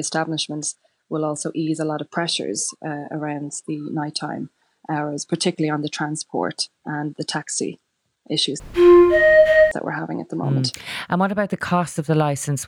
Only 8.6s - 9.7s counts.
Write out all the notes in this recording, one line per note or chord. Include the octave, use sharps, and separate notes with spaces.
F4
D#5
D#5